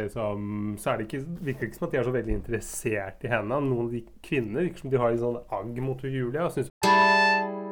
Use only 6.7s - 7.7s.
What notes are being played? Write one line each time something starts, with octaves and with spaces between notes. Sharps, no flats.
G3 E4 G#4 A5